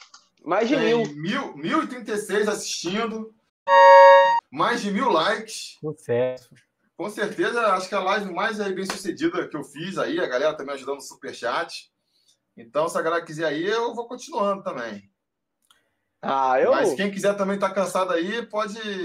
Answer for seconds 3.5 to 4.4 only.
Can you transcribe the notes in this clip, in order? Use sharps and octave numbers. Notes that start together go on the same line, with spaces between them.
C#5 A#5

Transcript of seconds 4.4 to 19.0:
mais de mil likes. Sucesso. Com certeza, acho que a live mais bem sucedida que eu fiz aí, a galera também ajudando no superchat. Então, se a galera quiser aí, eu vou continuando também. Ah, eu... Mas quem quiser também tá cansado aí, pode.